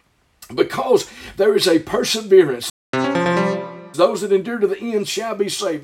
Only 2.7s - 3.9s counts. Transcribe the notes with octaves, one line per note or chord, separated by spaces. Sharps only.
C3
C#4
F3
F3
G3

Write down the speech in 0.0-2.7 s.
because there is a perseverance.